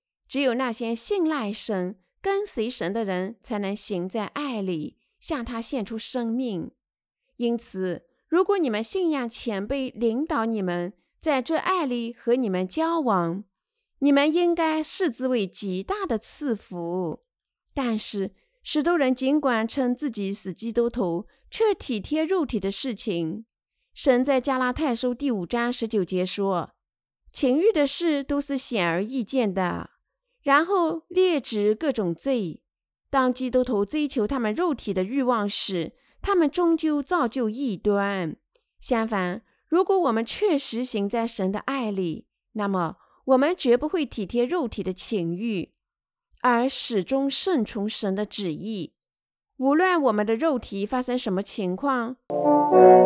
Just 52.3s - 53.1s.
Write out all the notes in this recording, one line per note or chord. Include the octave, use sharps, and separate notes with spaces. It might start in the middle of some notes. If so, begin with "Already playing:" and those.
Already playing: D3 F3
D4
B2 F#3 F#4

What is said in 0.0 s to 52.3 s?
只有那些信赖神、跟随神的人，才能行在爱里，向他献出生命。因此，如果你们信仰前辈领导你们在这爱里和你们交往，你们应该视之为极大的赐福。但是，许多人尽管称自己是基督徒，却体贴肉体的事情。神在加拉太书第五章十九节说：“情欲的事都是显而易见的。”然后列举各种罪。当基督徒追求他们肉体的欲望时，他们终究造就异端。相反，如果我们确实行在神的爱里，那么我们绝不会体贴肉体的情欲，而始终顺从神的旨意。无论我们的肉体发生什么情况。